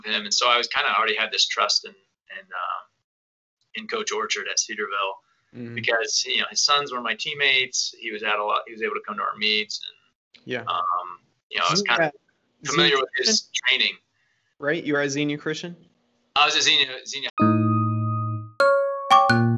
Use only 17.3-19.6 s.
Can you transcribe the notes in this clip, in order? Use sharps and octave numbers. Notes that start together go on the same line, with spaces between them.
A2 D#4 D#6
C#5 F6
G5 C#6 D6
A#2 F#6